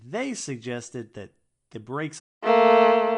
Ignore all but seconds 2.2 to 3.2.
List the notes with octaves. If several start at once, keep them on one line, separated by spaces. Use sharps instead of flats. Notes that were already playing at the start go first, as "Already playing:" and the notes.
A3 A#3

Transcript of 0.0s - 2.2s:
they suggested that the breaks